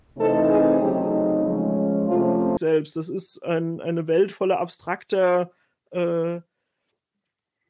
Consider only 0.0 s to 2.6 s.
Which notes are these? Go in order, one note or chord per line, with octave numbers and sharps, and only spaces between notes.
C3 E3 A3 C4 D#4 A4
G#4
C#3 F#3 A3 C4 D#4 G4
F3 G#3 C#4
C3 F3 A3 C#4 F4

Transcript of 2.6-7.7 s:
selbst, das ist ein, eine Welt voller abstrakter äh,